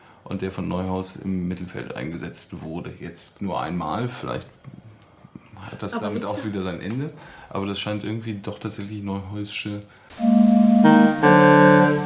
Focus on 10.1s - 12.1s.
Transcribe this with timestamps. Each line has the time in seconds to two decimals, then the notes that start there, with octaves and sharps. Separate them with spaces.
10.20 G#3 A#3
10.84 D#3
11.23 D3 F#3 C5